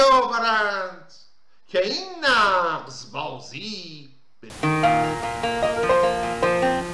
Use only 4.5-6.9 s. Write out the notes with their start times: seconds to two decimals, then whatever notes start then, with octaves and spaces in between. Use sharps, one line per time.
4.63 D#3
4.83 A#2 F5
5.03 A#3
5.23 A#2
5.43 A#3
5.63 A#3 D#5
5.76 A#4
5.83 F3
5.89 C5
6.03 A#3
6.23 A#2
6.42 F3 C5
6.62 C4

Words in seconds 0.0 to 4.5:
آورند که این نغز بازی به